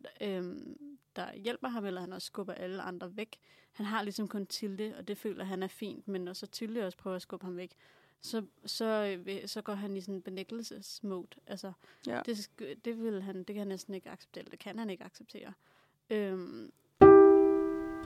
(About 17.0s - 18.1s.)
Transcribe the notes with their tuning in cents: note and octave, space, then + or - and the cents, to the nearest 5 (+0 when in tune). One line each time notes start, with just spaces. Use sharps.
E4 -25 G4 +5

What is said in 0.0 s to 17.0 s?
øhm, der hjælper ham, eller han også skubber alle andre væk, han har ligesom kun Tilde, og det føler han er fint, men når så Tilde også prøver at skubbe ham væk, så, så, øh, så går han i sådan en benægtelsesmode. Altså, Ja. det, det, vil han, det kan han næsten ikke acceptere, det kan han ikke acceptere. Øhm,